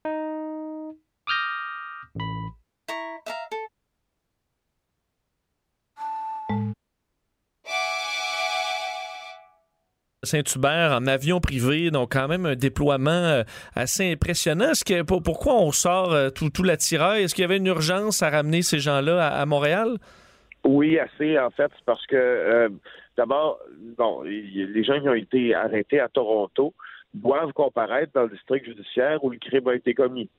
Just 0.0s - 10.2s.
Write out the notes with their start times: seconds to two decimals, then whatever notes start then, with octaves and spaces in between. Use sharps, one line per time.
0.05 D#4
1.27 D6 D#6 F6 G6 A#6
2.15 A1 B5
2.88 E4 A#5 C#6
3.26 E5 F5 A#5
3.52 A4
5.98 A5
6.49 A2 G#3
7.69 E5 F#5 G#5 D6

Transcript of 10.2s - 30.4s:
Saint-Hubert en avion privé, donc quand même un déploiement euh, assez impressionnant. Est-ce que, pour- pourquoi on sort euh, tout, tout l'attirail? Est-ce qu'il y avait une urgence à ramener ces gens-là à, à Montréal? Oui, assez en fait, parce que d'abord, bon, les gens qui ont été arrêtés à Toronto doivent comparaître dans le district judiciaire où le crime a été commis.